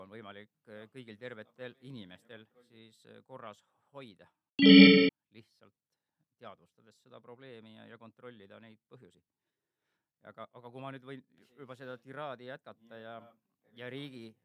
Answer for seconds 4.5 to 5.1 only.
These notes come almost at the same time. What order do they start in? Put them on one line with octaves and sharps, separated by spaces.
C#4 G3 A4 F#3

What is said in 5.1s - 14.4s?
lihtsalt teadvustades seda probleemi ja, ja kontrollida neid põhjusi. aga, aga kui ma nüüd võin juba seda tiraadi jätkata ja, ja riigi